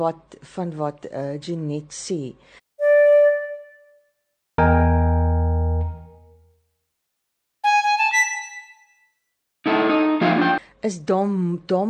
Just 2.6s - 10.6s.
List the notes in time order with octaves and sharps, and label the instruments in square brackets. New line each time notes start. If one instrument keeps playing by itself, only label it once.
[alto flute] D5
[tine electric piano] E2 A#4 D#5 G5 G#5
[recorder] G#5
G#5
A5
B6
[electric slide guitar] D#4 E4 A4
D#4
F3 A#3 F4 G4 E5 F5
D4 G5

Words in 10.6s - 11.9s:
is dan dan